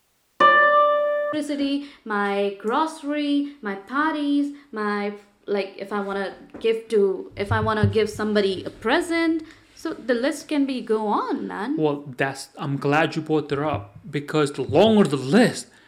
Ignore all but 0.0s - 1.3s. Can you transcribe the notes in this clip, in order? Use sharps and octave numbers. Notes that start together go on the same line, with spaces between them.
D5